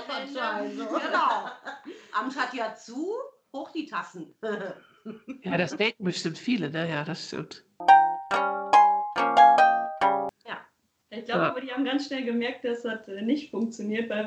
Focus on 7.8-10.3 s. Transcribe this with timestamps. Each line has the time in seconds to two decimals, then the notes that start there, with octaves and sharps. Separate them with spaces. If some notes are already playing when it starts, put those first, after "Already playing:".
Already playing: F3 D#4
7.88 G5 A#5
8.31 G3 A#3 C#4
8.73 G#5 C6
9.16 F3 A#3 C#4
9.37 F5 G#5
9.58 D#5 G5
10.01 C#3 G3